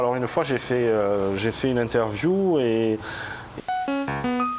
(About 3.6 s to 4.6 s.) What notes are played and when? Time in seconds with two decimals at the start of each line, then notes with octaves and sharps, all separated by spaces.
3.68 F#5
3.88 C#4
4.08 C#2
4.24 B3
4.40 D#6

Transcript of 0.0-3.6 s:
Alors une fois, j'ai fait, euh, j'ai fait une interview et,